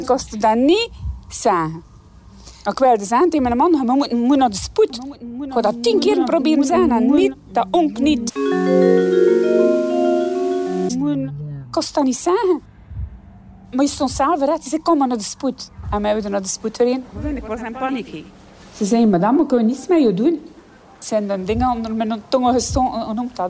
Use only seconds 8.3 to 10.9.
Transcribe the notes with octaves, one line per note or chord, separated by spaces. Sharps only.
C#4 G#4
F#4
F#3
F#4 C5
F#4 A#4
F4 F#4
A#4
F4 G#4
A#3 F#4
F4 D#5
C4
C4
F4 F5
F4
F#4
C#4
F#4
F#3